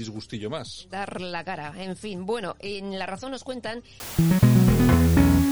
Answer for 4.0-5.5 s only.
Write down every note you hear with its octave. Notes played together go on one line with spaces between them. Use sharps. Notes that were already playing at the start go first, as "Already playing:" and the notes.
E3
F#3
B2 G#3
F#3
E1 G#3
B3
E2
B1 C#4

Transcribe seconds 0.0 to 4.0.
disgustillo más. dar la cara. En fin, bueno, en La Razón nos cuentan